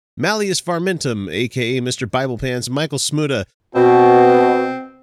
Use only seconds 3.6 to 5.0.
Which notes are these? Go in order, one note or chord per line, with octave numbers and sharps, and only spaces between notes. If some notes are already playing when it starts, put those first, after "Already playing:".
B2 C4 F#4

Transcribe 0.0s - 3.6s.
Malleus Farmentum, aka Mr. Bible Pants, Michael Smuda,